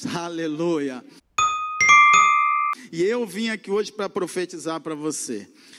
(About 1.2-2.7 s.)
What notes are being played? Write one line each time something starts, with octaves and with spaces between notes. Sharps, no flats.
D#6 D#7
C7
D6 D7
D#6 D#7